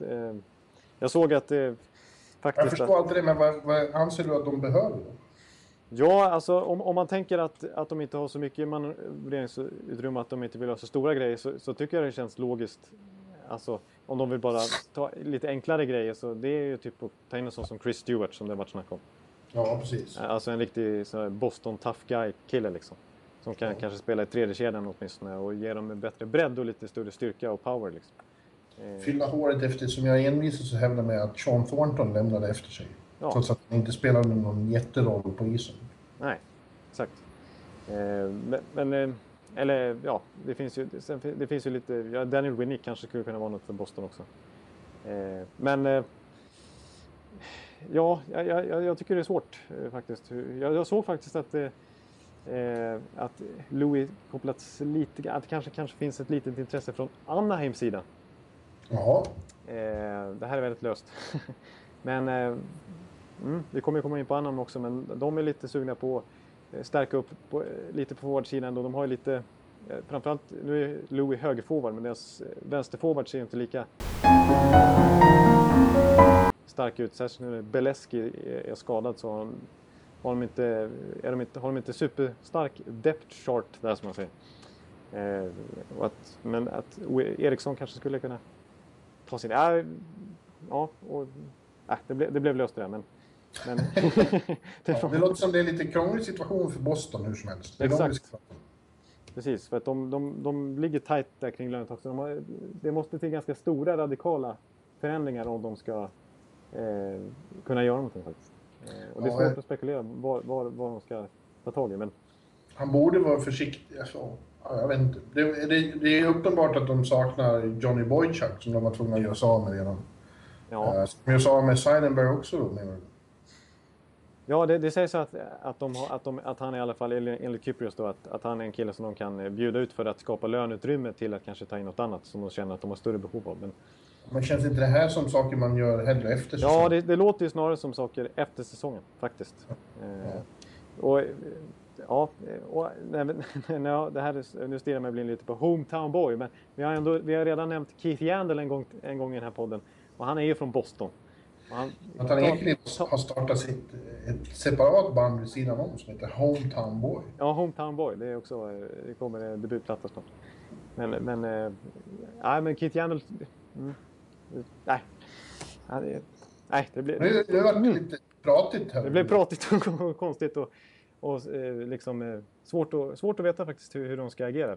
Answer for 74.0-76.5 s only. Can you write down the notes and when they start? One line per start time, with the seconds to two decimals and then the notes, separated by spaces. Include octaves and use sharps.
74.24 F2 G#5
74.49 C#3
74.73 F#1 F#5
74.97 F3
75.21 D#3 A#5
75.46 A#3
75.70 F2
75.94 C#4
76.18 F#2 B5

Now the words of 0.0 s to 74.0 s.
Eh, jag såg att eh, Jag faktiskt... förstår inte det, men vad, vad anser du att de behöver? Ja, alltså om, om man tänker att, att de inte har så mycket manövreringsutrymme, att de inte vill ha så stora grejer, så, så tycker jag det känns logiskt. Alltså, om de vill bara ta lite enklare grejer, så det är ju typ att ta in en sån som Chris Stewart som det har varit snack om. Ja, precis. Alltså en riktig Boston tough guy-kille liksom. Som kan Ja. kanske spela i tredje kedjan åtminstone och ge dem en bättre bredd och lite större styrka och power liksom. Eh, Fylla håret efter, som jag envisas att hävda med att Sean Thornton lämnade efter sig. Ja. Trots att han inte spelade någon jätteroll på isen. Nej, exakt. Eh, men, eh, eller ja, det finns ju, det finns ju lite, ja, Daniel Winnick kanske skulle kunna vara något för Boston också. Eh, men eh, ja, jag, jag, jag tycker det är svårt eh, faktiskt. Jag, jag såg faktiskt att, eh, eh, att Louis kopplats lite, att det kanske, kanske finns ett litet intresse från Anaheims sida. Jaha. Eh, det här är väldigt löst. men eh, mm, vi kommer ju komma in på annan också, men de är lite sugna på att stärka upp på, eh, lite på forwardsidan. ändå. De har ju lite, eh, framförallt, nu är Louis högerforward, men deras vänsterforward ser ju inte lika